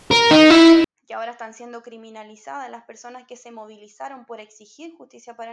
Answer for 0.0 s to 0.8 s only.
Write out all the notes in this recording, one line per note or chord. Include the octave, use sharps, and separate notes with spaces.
A#4
D#4
E4